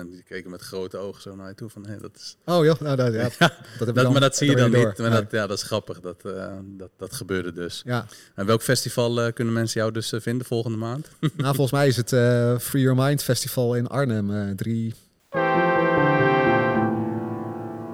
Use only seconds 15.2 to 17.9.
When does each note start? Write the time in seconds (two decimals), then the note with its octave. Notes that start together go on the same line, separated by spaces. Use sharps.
15.34 E3 A3 C4 G4 C5 G5
15.55 F3
15.76 E3
15.97 D3
16.19 C3
16.46 A#2
16.74 A2